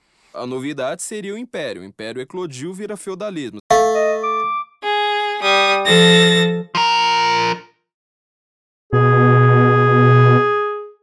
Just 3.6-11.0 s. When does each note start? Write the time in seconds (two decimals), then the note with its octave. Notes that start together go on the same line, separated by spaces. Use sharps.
3.71 A3 F5
3.95 D#5
4.23 D6
4.83 G#4
5.42 G3 D#6
5.86 F3 A4 A6 A#6
6.75 F3 A#4
8.93 B2 G#4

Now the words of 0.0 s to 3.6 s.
A novidade seria o império. O império eclodiu, vira feudalismo.